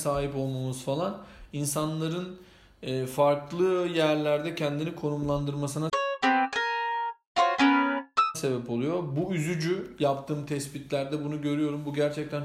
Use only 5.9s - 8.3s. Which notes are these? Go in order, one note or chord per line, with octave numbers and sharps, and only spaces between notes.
C#5
B3 C4 G4
A#4 G#5
F4 F#4 C5 C#5
B3 C#4 A#4 B4
D#6 E6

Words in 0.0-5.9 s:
sahip olmamız falan insanların e, farklı yerlerde kendini konumlandırmasına